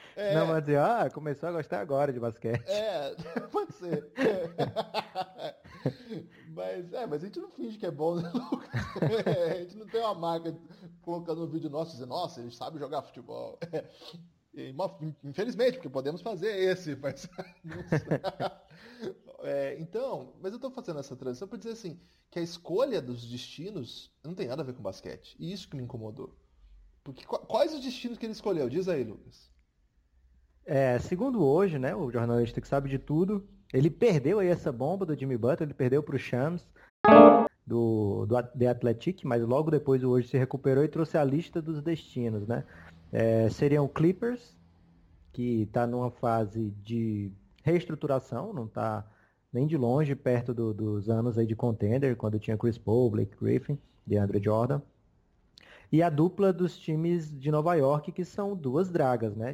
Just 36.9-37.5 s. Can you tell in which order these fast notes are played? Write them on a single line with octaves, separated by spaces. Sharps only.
G#4 A3 D4 A#3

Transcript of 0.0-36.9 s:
É... Não vai dizer, ah, começou a gostar agora de basquete. É, pode ser. mas, é, mas a gente não finge que é bom, né, Lucas? É, a gente não tem uma marca colocando um vídeo nosso dizendo, nossa, ele sabe jogar futebol. Infelizmente, porque podemos fazer esse, mas. é, então, mas eu estou fazendo essa transição para dizer assim, que a escolha dos destinos não tem nada a ver com basquete. E isso que me incomodou. Porque quais os destinos que ele escolheu? Diz aí, Lucas. É, segundo hoje, né, o jornalista que sabe de tudo, ele perdeu aí essa bomba do Jimmy Butler, ele perdeu para o Shams